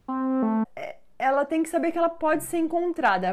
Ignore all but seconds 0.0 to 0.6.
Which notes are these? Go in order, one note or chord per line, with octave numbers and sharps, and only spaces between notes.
C4
A3